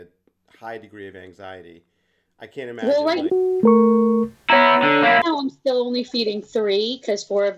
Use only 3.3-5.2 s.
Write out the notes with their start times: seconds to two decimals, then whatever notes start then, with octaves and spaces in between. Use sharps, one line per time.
3.31 F#4
3.63 A3 A#4 C#6
4.50 B3 E4 C#5 A#5
4.83 D3
5.03 A#3 E4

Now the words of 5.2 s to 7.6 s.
now I'm still only feeding three because four of